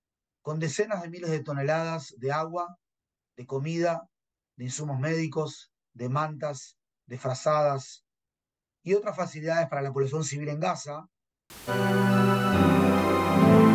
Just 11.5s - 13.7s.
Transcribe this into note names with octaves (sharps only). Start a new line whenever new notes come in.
B2 G3 B3 F#6
E6
F#2 E3 G3 C4 D#6
C6
A2 E3 A3 C4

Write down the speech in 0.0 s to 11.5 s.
con decenas de miles de toneladas de agua, de comida, de insumos médicos, de mantas, de frazadas y otras facilidades para la población civil en Gaza,